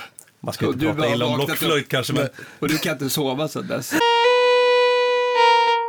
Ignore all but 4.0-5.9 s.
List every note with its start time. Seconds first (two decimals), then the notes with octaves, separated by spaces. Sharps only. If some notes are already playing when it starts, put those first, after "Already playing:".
Already playing: A#4
4.24 B4
5.36 A#4